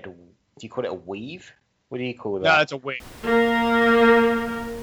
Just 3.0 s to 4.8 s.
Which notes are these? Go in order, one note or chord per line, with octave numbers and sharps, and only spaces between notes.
A#3 A#4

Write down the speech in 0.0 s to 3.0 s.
Do you call it a weave? What do you call that? No, it's a wig.